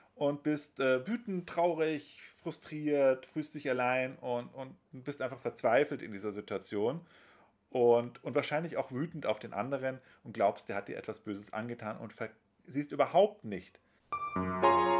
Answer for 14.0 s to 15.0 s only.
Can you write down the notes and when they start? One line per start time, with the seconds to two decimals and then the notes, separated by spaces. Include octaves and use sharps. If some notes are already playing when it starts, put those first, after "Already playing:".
14.12 D6
14.36 F#2
14.62 F4 G#4 C#5 G#5 A#5 C6